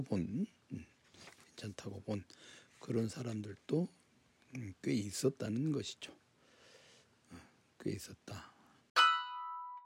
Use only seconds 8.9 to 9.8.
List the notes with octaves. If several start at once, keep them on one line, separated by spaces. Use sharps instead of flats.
B5 D#6 E6 F#6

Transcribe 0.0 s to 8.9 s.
본, 음, 괜찮다고 본 그런 사람들도 음, 꽤 있었다는 것이죠. 어, 꽤 있었다.